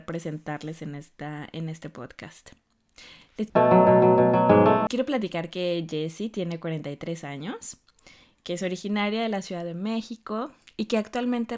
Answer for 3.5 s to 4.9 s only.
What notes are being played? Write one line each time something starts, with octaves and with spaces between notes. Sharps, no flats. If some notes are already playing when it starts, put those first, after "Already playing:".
B2 A3
F#3
B2
F#3
B2
F#3
G#2 G#3
A3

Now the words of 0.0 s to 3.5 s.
presentarles en, esta, en este podcast. Les